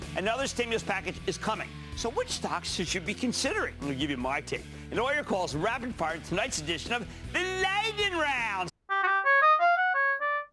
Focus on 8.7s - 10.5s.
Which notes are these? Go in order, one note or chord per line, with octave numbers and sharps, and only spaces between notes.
G4
F#4
G4
C#5
D#5
F5
F#5
C#5
D5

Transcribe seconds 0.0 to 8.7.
Another stimulus package is coming. So which stocks should you be considering? I'm going to give you my take. And all your calls rapid fire tonight's edition of the Lightning Round.